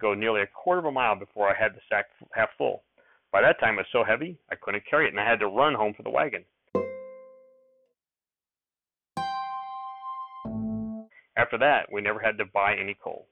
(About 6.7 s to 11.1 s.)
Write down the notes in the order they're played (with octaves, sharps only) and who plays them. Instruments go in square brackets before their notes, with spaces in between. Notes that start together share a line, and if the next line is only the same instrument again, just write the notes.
[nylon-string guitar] C5
[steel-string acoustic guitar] G5 [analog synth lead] C6
[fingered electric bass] G#1 A2 [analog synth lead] A3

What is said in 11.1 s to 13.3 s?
After that, we never had to buy any coal.